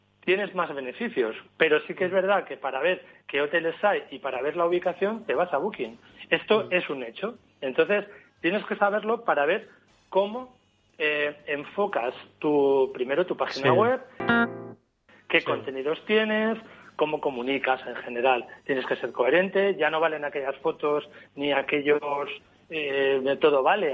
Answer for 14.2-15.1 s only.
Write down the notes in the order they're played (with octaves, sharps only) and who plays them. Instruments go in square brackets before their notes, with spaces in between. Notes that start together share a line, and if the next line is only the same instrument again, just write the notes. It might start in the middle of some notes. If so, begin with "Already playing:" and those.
Already playing: [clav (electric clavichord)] A#2 F3 C4 E4 G4
[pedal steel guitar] A#3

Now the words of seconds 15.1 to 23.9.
qué contenidos tienes, cómo comunicas en general. Tienes que ser coherente, ya no valen aquellas fotos ni aquellos eh, todo vale.